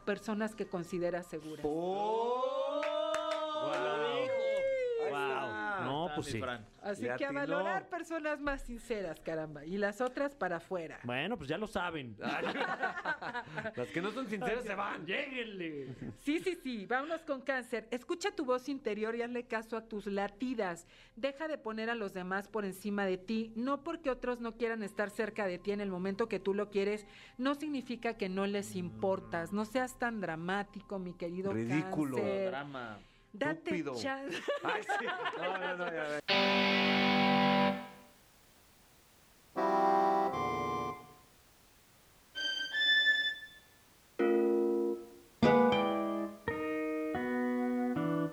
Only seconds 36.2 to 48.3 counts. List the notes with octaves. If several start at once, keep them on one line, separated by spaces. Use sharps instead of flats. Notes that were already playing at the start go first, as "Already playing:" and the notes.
G3 B3
F3 G3 C4 E4 F#4 G4
E2 A#2 D3 C6 D6
G6
A6
A3 C#4 F4 A#4
G#3 A#3 B4 F#5 D6
G#3 E4 D5 G5
D#4 A#4
B3 F#4
E3 D4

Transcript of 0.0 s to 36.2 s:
personas que considera seguras. Wow. No, pues sí. Fran. Así Le que a atinó. valorar personas más sinceras, caramba. Y las otras para afuera. Bueno, pues ya lo saben. Las que no son sinceras se van. Lléguenle. Sí, sí, sí. Vámonos con cáncer. Escucha tu voz interior y hazle caso a tus latidas. Deja de poner a los demás por encima de ti. No porque otros no quieran estar cerca de ti en el momento que tú lo quieres, no significa que no les importas. No seas tan dramático, mi querido Ridículo. cáncer. Drama. Date chance. Ay, sí. No, no, no, ya,